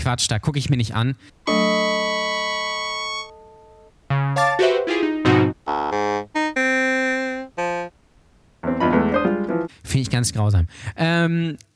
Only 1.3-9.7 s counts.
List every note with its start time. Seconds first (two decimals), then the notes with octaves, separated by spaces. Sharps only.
1.47 F#3 A3 D4 A4 D#5 B5 C#6
4.10 C#3
4.36 C#5 F5 A5 D6 A6
4.59 F#4 G4 B4 C5 E5
4.87 E4 F4 G4 G#4
5.03 D#4
5.25 G#2 B2 F3 C4 D#4 F#4
5.67 D2
5.92 G#2
6.35 D#4
6.57 C4
7.58 F3
8.63 E2 C4
8.80 E2 G2 F4 D#5 B5
8.93 E2 G#3 A3
9.12 D4 C5 D#6
9.25 G3 G#3 F4
9.48 E3 F3